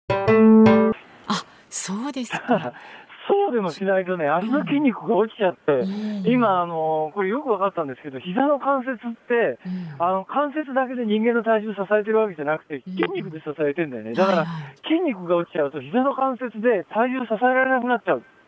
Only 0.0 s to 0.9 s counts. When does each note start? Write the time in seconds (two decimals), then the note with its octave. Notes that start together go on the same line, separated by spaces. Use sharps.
0.10 G3
0.28 A3
0.66 G3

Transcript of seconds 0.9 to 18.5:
あそうですか。そうでもしないとね、足の筋肉が落ちちゃって、うん今、あの、これよく分かったんですけど、膝の関節って、うんあの、関節だけで人間の体重支えてるわけじゃなくて、筋肉で支えてんだよね。だから、筋肉が落ちちゃうと、膝の関節で体重支えられなくなっちゃう。